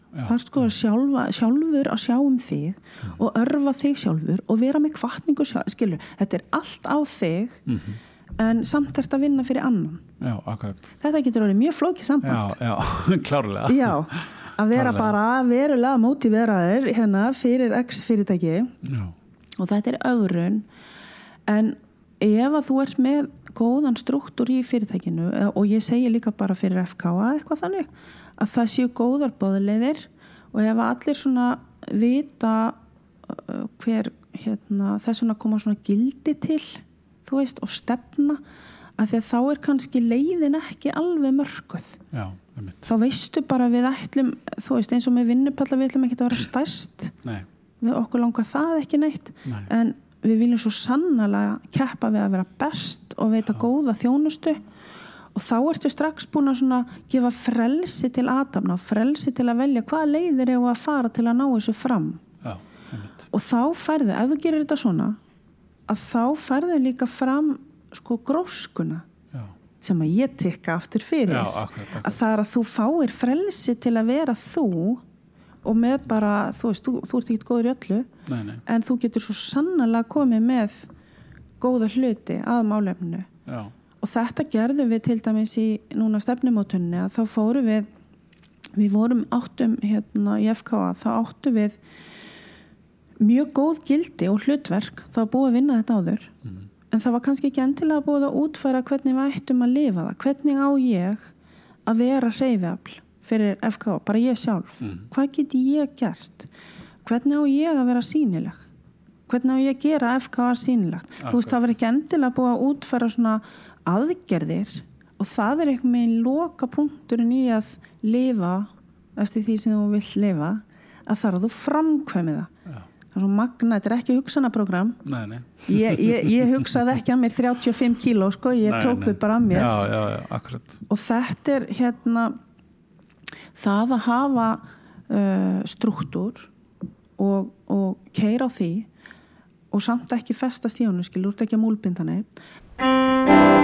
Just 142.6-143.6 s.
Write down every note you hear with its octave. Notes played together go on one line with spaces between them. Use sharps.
C4
G2 E3 G3 C4 D4 E4